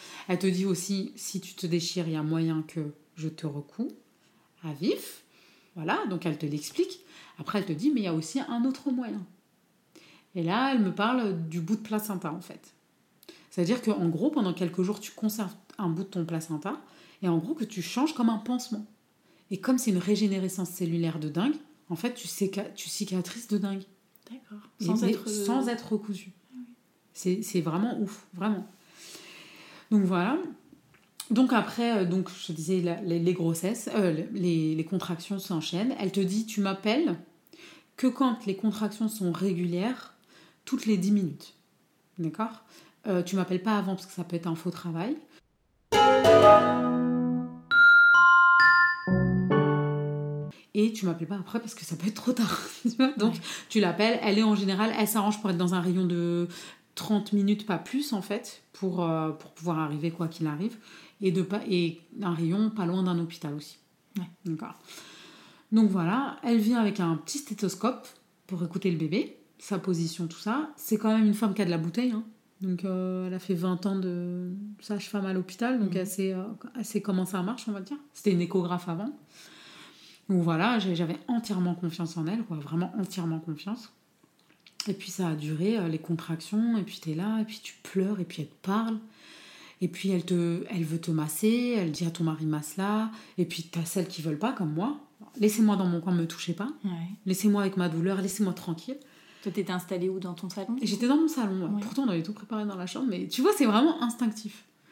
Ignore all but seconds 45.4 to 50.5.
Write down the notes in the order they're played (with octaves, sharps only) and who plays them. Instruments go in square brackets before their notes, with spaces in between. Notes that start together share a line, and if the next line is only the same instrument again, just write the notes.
[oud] C4 G#4 A#4
[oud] D3 B3 F#4 [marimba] E5
[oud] E3 B3 [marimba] D#5 G#5 D#6
[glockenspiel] F6
C6
A6
[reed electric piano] C2 F#3
D3 G3 A4 D5 C#6 F#6